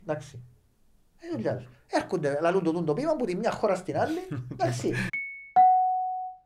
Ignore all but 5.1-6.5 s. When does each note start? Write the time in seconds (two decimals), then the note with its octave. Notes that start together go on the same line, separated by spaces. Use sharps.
5.13 C#7
5.56 F#5